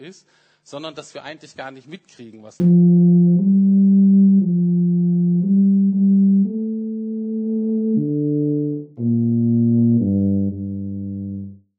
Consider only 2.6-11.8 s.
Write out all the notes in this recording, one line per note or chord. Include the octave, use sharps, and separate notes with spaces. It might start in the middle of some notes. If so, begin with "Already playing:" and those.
Already playing: F3
G3
F3
G3
G3
A3
D3
A#2
G2
G2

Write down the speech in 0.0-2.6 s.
ist, sondern dass wir eigentlich gar nicht mitkriegen, was